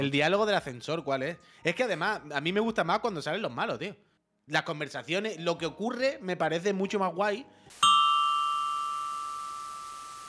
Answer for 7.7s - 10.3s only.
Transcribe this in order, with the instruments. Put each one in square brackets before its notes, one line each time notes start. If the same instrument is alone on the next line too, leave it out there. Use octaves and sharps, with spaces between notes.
[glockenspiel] D6 E6 F7 G7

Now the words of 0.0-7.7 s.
El diálogo del ascensor, ¿cuál es? Es que además, a mí me gusta más cuando salen los malos, tío. Las conversaciones, lo que ocurre me parece mucho más guay